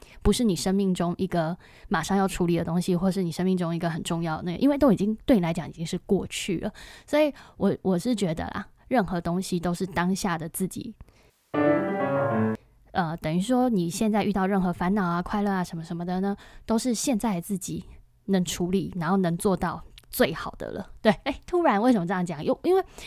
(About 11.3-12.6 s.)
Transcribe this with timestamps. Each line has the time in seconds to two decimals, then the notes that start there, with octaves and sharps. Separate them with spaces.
11.54 D3 D4
11.65 E3 E4
11.77 G3 G4
11.88 G3 G4
12.00 C#3 C#4
12.15 A#2 A#3
12.31 A2 A3